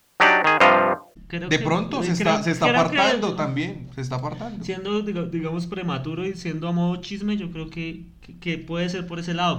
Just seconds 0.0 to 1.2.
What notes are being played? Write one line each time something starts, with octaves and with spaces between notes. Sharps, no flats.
F#3 D4 D#4 G4 D5
D#3 G#4
G2 C3 F3 G3 D#5 F5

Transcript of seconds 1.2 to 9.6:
Creo De que- pronto se creo- está, se está apartando también. Se está apartando. Siendo, diga- digamos, prematuro y siendo a modo chisme, yo creo que, que, puede ser por ese lado.